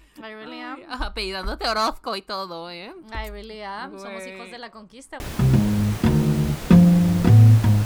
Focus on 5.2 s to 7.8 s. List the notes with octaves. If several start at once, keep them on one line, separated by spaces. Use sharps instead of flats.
C2
G#2
D2 D#3
G2 F3
A2 B3
G#2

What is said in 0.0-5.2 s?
I really am. Apellidándote Orozco y todo, ¿eh? I really am. Somos hijos de la conquista.